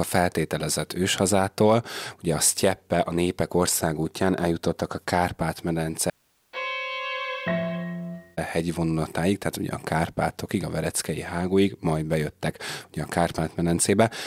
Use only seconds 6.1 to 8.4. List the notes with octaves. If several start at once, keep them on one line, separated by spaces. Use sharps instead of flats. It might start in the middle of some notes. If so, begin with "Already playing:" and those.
C5 C#5
F2 E5 A#6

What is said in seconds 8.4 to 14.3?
hegyvonulatáig, tehát ugye a Kárpátokig, a Vereckei hágóig, majd bejöttek ugye a Kárpát-medencébe.